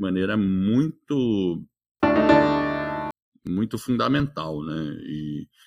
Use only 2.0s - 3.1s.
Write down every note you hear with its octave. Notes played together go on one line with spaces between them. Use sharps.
D2 D4
A3 D#4
D3 D4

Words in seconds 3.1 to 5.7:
muito fundamental, né? E,